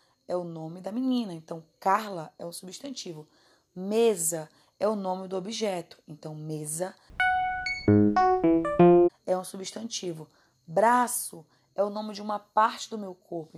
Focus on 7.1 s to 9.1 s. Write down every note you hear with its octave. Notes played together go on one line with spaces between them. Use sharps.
F#5
C#7
G#2
F#4
E3
D5
F3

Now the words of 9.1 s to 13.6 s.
é um substantivo. Braço é o nome de uma parte do meu corpo.